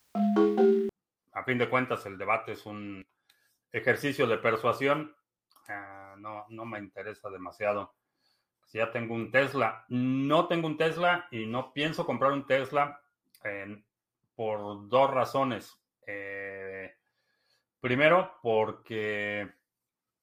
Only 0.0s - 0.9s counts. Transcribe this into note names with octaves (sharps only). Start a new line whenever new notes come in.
G#3
E4 G#4
A3 G4